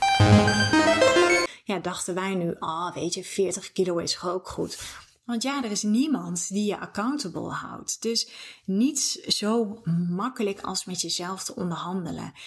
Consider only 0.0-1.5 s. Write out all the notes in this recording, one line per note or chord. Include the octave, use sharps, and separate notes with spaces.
G5
G#2
G#3
G6
D#4
E5
C5
F4
C#7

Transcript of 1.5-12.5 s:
Ja, dachten wij nu, ah, oh, weet je, 40 kilo is ook goed. Want ja, er is niemand die je accountable houdt. Dus niets zo makkelijk als met jezelf te onderhandelen.